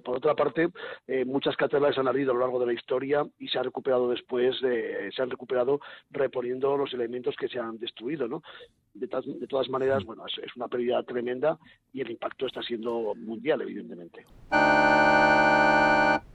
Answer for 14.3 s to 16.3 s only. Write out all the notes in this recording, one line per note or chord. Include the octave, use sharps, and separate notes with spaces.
D2 D4 D#4 G5 F#6